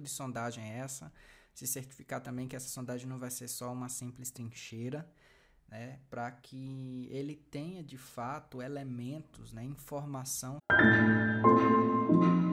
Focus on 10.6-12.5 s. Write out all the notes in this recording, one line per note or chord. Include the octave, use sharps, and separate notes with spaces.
G6
A2 A3 D4 A6
A#2 A3 C4 F4 C6
F3 C4 D#4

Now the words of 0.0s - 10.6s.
de sondagem é essa? Se certificar também que essa sondagem não vai ser só uma simples trincheira, né? Para que ele tenha de fato elementos, né? informação